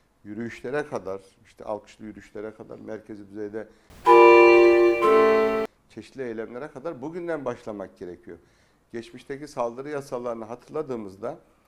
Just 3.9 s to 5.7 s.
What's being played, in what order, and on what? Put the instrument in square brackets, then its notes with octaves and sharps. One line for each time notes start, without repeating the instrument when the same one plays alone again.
[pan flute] F4 [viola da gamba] G4 D5 [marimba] A#4 G#5 B5
[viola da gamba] A3 C#4 G4 [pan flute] A4 [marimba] C6